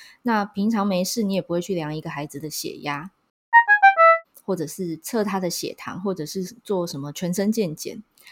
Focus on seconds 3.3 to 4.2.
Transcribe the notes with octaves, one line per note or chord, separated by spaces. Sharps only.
A#5
G#5
G5
E5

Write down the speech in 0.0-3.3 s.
那平常没事，你也不会去量一个孩子的血压。